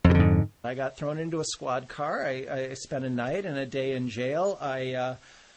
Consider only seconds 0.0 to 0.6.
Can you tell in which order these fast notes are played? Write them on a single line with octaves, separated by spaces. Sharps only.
F2 B2 D3 G#2